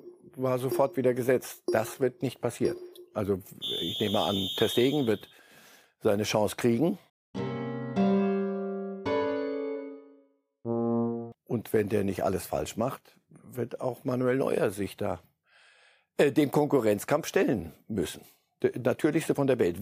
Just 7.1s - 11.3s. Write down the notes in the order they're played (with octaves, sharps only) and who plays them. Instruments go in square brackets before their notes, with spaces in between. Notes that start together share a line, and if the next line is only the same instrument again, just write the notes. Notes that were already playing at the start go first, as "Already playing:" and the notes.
[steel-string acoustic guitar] C3 A#3 C#4
G3 G4 C5 C#5 F5
C#4 G#4 A4 B4 C#5 D5
[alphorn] A#2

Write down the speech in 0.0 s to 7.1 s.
war sofort wieder gesetzt. Das wird nicht passieren. Also ich nehme an, Testegen wird seine Chance kriegen.